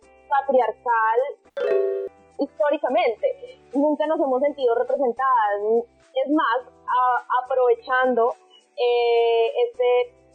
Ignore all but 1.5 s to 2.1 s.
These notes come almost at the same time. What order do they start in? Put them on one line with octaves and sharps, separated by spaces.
C#5 B4 G#4 E5 G4